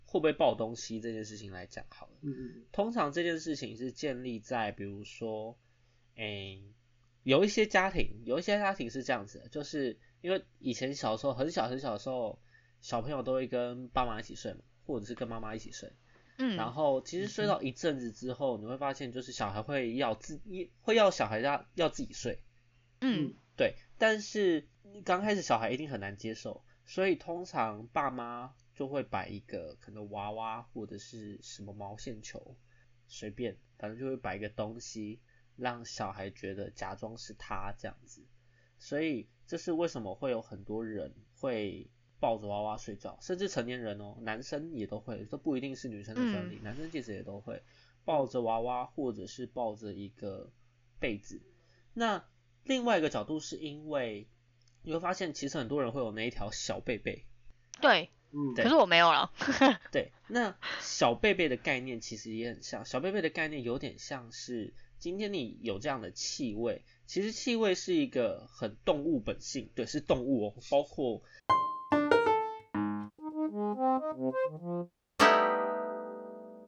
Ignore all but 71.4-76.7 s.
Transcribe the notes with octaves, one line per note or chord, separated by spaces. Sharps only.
C6
D4
A#4
A4
G#2
D#4
D#4
G#3
C4
D#4
C3
C5
D#3
F3
G3 A3 B3 D#4 E4 G4